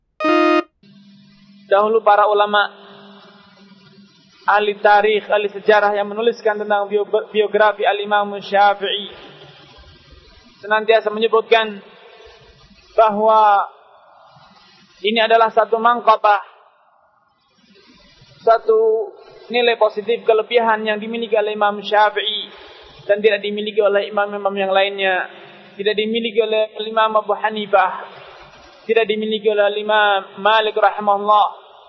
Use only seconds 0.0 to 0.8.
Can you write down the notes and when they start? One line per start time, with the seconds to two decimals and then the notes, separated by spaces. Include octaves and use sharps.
0.20 D#5
0.24 D#4
0.28 F4